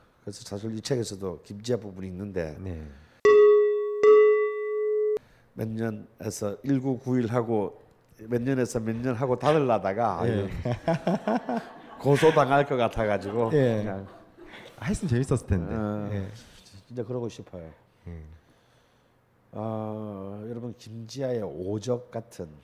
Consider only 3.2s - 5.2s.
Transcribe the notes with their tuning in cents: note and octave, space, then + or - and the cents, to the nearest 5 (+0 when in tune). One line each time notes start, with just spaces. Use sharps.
G#4 +10
G#4 +40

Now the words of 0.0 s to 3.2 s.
그래서 사실 이 책에서도 김지하 부분이 있는데 네.